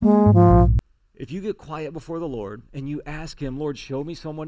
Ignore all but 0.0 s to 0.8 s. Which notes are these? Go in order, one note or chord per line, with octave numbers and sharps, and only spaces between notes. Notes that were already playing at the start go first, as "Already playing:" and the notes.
G#3 A#3
G#2
F3
A#1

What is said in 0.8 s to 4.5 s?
if you get quiet before the Lord and you ask Him, Lord, show me someone